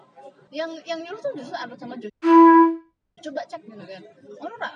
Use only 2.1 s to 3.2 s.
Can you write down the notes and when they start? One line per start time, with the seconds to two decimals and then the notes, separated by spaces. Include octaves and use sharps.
2.24 E4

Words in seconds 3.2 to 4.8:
Coba cek gitu kan. Orang